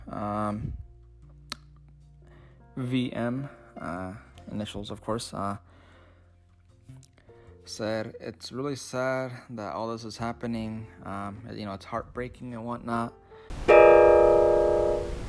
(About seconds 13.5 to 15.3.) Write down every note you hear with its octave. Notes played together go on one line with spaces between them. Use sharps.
F4 G#4 A#4 B4 D5 D#5